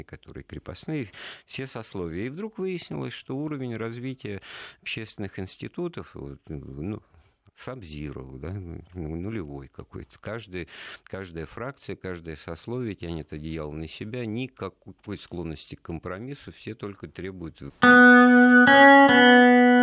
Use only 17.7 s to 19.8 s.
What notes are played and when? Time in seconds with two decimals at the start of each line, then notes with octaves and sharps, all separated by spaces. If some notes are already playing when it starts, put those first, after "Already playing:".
17.83 B3
18.67 C#4
19.09 B3